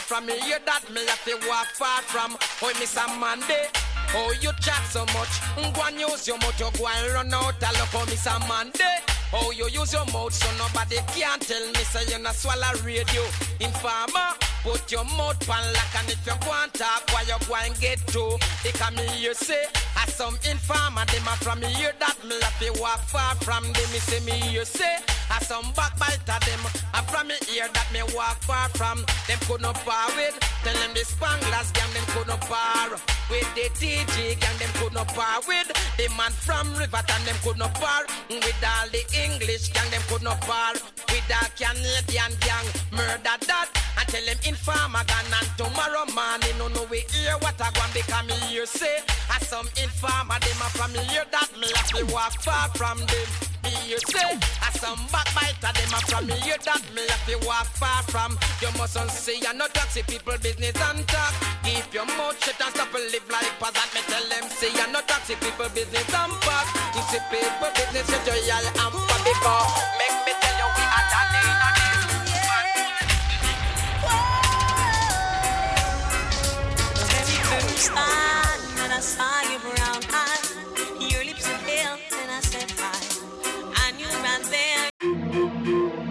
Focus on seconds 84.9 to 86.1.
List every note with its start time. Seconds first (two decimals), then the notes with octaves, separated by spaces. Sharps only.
85.01 F2 E3 A#3 E4 F4
85.33 F4
85.65 F4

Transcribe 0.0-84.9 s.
from me hear that me have to walk far from. Oh, Miss Monday. Oh, you chat so much. Go and use your mouth, you go and run out. I look for Miss Monday. Oh, you use your mouth so nobody can tell me say you not swallow radio. Informer, put your mouth pan lock and if you and talk, why you go and get to? Because me you say, as some informer, them a from hear that me have to walk far from them. Me say me hear say, as some backbiter them, a from hear that me walk far from. Them could not par with. Tell them the Spanglers gang, them could not par with the TG gang, them could not par with. Man from Riverton, them could not par with all the English gang, them could not par with the Canadian gang. Murder that and tell them informer gun and tomorrow morning no no we hear what I want because me say as some informer them a hear that me have to walk far from them. Say as some backbiter them a from me hear that me have to walk far from. You mustn't say you no taxi people business and talk. Keep your mouth shut and stop and live like past that. Me tell them say you no taxi people business and talk. You see people business your eye and because make me tell you we are done in. Very first time that I saw your brown eyes around there,